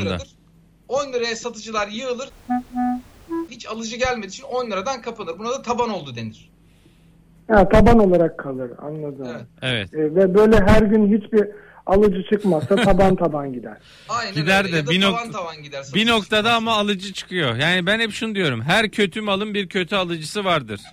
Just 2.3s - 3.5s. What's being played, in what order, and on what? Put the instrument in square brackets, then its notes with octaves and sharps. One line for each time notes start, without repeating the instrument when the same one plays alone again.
[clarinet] B3
B3
E4